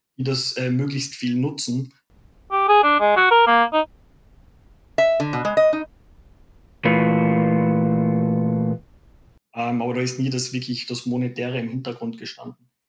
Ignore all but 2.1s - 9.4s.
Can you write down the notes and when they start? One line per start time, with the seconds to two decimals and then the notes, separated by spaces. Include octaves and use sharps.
2.52 G4
2.68 G#4
2.83 D4
3.00 G#3
3.16 F#4
3.31 A#4
3.47 A#3
3.73 D#4
4.98 E5
5.20 D3
5.33 B2
5.45 G#3
5.57 D#5
5.73 D#4
6.85 A#2 E3 A3 F4 F#4 B4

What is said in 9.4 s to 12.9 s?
ähm, aber da ist nie das wirklich das Monetäre im Hintergrund gestanden.